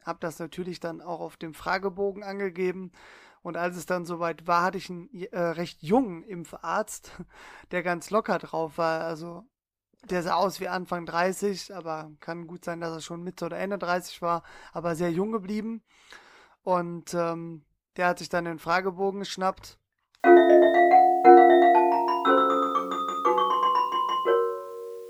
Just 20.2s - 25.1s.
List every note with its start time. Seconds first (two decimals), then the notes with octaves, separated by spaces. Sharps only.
20.24 C#4 F4 A4 F5
20.37 E5
20.50 D#5
20.62 E5
20.74 F5
20.91 F#5
21.24 C#4 F4 A#4 F#5
21.37 F5
21.50 E5
21.62 F5
21.75 A5
21.92 A#5
22.08 B5
22.25 C#4 F#4 A4 C5 E6
22.38 E6
22.50 D#6
22.62 D#6
22.75 D6
22.91 D#6
23.08 D#6
23.25 D#4 F#4 B4 D6
23.38 C#6
23.50 C6
23.63 C6
23.75 B5
23.92 C6
24.09 C6
24.25 F#4 A#4 C#5